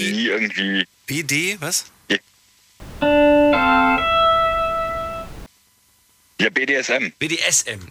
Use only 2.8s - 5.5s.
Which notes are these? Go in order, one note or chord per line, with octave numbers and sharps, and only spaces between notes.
D4
C4 A4 C5 F5
E5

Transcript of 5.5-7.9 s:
Ja, BDSM. BDSM,